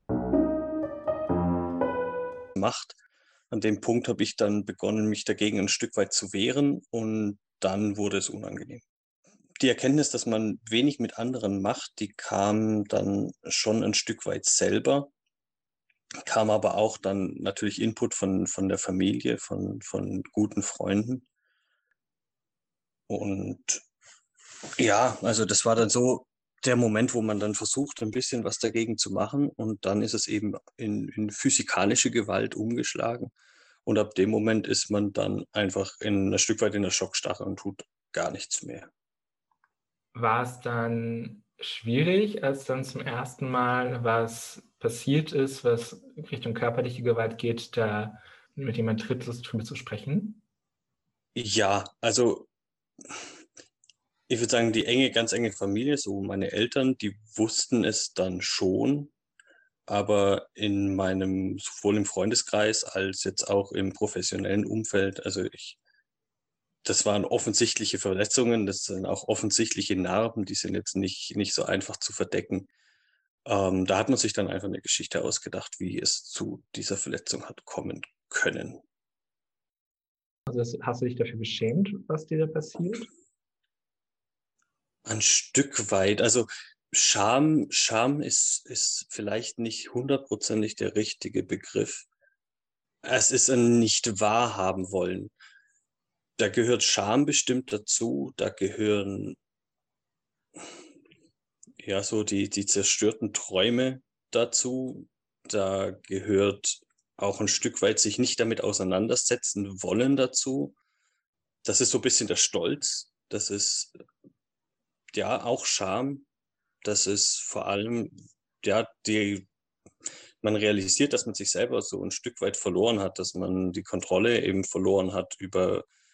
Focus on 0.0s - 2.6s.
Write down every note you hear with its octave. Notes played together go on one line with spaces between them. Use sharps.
B1
D#4
D5
D#5
F2
B4